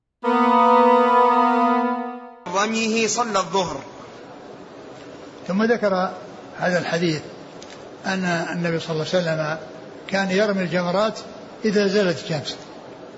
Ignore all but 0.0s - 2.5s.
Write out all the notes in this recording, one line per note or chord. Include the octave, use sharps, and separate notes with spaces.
A#3 B3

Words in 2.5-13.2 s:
رميه صلى الظهر. ثم ذكر هذا الحديث أن النبي صلى الله عليه وسلم كان يرمي الجمرات إذا زالت الشمس.